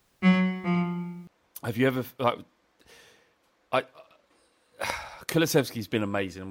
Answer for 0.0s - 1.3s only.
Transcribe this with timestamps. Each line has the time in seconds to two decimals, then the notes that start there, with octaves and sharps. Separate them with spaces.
0.23 F#3
0.64 F3